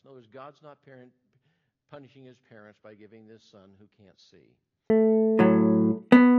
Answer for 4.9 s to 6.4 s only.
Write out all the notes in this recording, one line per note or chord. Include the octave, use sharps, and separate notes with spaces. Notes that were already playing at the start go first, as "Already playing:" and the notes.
Already playing: A3
A2 F#3
B3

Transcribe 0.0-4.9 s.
In other words, God's not parent, punishing his parents by giving this son who can't see.